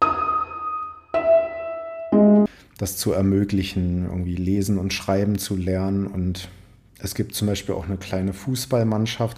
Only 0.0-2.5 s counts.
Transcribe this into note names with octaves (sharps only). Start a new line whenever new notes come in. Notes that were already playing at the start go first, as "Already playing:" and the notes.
D#6
E5
G#3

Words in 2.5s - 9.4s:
das zu ermöglichen, irgendwie lesen und schreiben zu lernen. Und es gibt zum Beispiel auch eine kleine Fußballmannschaft